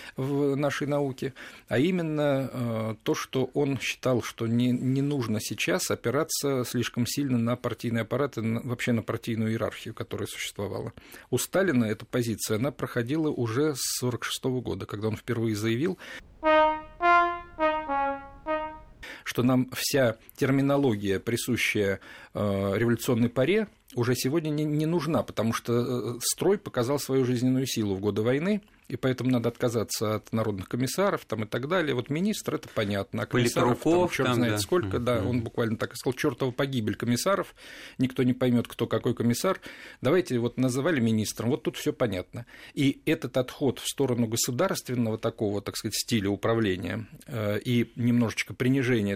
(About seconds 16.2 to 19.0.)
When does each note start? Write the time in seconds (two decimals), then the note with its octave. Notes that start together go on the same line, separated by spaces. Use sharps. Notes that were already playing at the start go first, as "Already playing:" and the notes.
16.44 D#4
17.02 F4
17.60 D#4
17.89 C#4
18.47 D#4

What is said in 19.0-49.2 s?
что нам вся терминология, присущая революционной паре, уже сегодня не, не нужна, потому что э, строй показал свою жизненную силу в годы войны, и поэтому надо отказаться от народных комиссаров там, и так далее. Вот министр, это понятно, а комиссаров там, черт знает да. сколько, да, mm-hmm. он буквально так и сказал, чертова погибель комиссаров, никто не поймет, кто какой комиссар. Давайте вот называли министром, вот тут все понятно. И этот отход в сторону государственного такого, так сказать, стиля управления э, и немножечко принижение,